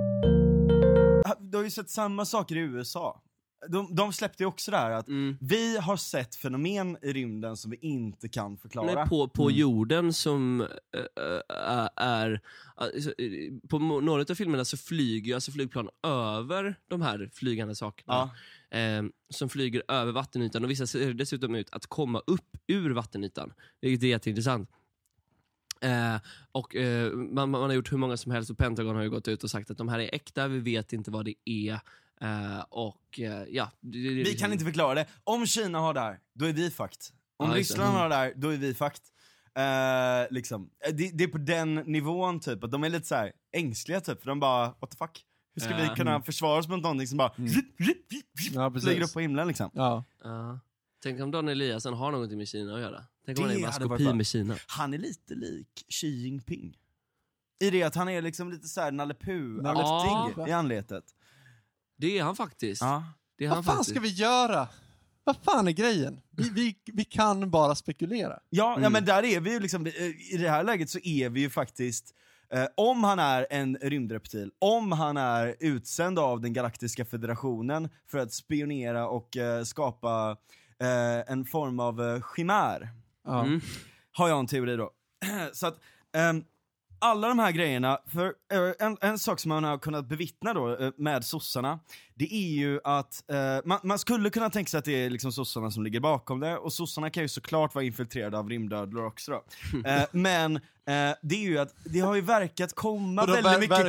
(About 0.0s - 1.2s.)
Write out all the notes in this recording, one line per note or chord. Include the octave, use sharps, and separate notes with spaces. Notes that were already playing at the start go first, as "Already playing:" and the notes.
Already playing: A#2 G3 D5
D2 D3 F3 A#3 A#4
A#4
C5
A#4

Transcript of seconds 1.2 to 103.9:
du har ju sett samma saker i USA. De, de släppte ju också det här att Mm. vi har sett fenomen i rymden som vi inte kan förklara. Nej, på, på jorden som äh, är, alltså, eh, på några av filmerna så flyger alltså flygplan över de här flygande sakerna. Eh, som flyger över vattenytan och vissa ser dessutom ut att komma upp ur vattenytan, vilket är jätteintressant. Eh, och eh, man, man har gjort hur många som helst och Pentagon har ju gått ut och sagt att de här är äkta, vi vet inte vad det är. Eh, och eh, ja, det, det, Vi kan inte förklara det. Om Kina har det här, då är vi fucked. Om Ja, det. Ryssland har det här, då är vi fucked. Eh, liksom. Det, det är på den nivån typ, att de är lite så här ängsliga typ, för de bara, what the fuck? Hur ska Ja. vi kunna försvara oss mot någonting som bara Ja, precis. flyger upp på himlen liksom? Ja. Ja. Tänk om Dan Eliasson har någonting med Kina att göra. Tänk om Det han är maskopi med Kina. Han är lite lik Xi Jinping. I det att han är liksom lite såhär Nalle Puh-aktig Puh. i anletet. Det är han faktiskt. Ja. Det är han Vad fan faktiskt. ska vi göra? Vad fan är grejen? Vi, vi, vi kan bara spekulera. Ja, Mm. ja men där är vi ju liksom, i det här läget så är vi ju faktiskt Eh, om han är en rymdreptil, om han är utsänd av den galaktiska federationen för att spionera och eh, skapa eh, en form av eh, chimär. Mm. har jag en teori då. Så att, ehm, alla de här grejerna, för eh, en, en sak som man har kunnat bevittna då eh, med sossarna, det är ju att eh, man, man skulle kunna tänka sig att det är liksom sossarna som ligger bakom det, och sossarna kan ju såklart vara infiltrerade av rymdödlor också då. Eh, men eh, det är ju att det har ju verkat komma Och då väldigt ver- mycket verkar